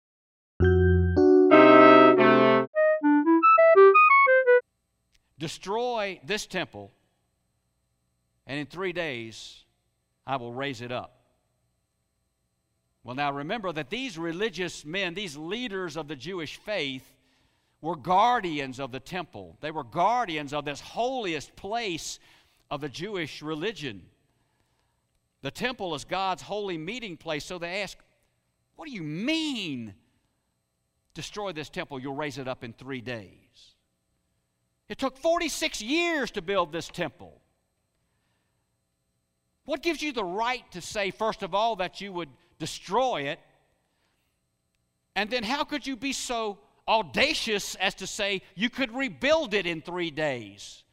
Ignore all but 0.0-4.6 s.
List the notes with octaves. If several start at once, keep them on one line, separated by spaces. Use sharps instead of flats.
F2 F#4 G6
D4 F#4
C3 D#4 E5
C3 A3
D#5
D4
E4
E6
E5
G4
D#6
C#6
C5
B4